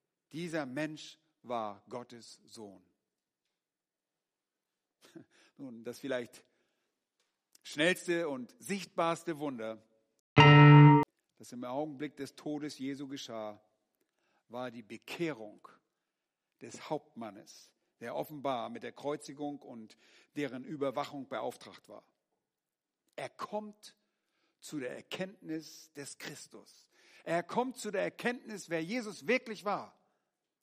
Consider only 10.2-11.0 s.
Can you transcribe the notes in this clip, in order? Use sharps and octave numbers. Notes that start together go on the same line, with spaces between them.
D3 A#5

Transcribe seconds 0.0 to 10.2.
dieser Mensch war Gottes Sohn. Nun, das vielleicht schnellste und sichtbarste Wunder,